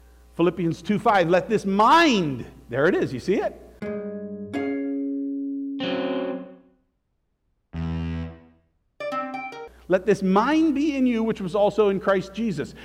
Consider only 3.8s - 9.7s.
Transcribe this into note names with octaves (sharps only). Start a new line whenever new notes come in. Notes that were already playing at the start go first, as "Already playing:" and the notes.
G2 G#3
C#4 G#4 F5
F#3 C4
E2
D5
C4
G5
A#4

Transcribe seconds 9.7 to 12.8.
Let this mind be in you, which was also in Christ Jesus.